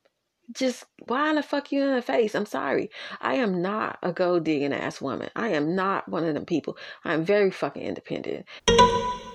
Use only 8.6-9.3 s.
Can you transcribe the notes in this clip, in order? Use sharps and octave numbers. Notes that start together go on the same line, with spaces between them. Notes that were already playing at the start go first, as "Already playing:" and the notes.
A#4
B4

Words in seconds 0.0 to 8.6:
just why the fuck you in the face? I'm sorry. I am not a gold digging ass woman. I am not one of them people. I'm very fucking independent.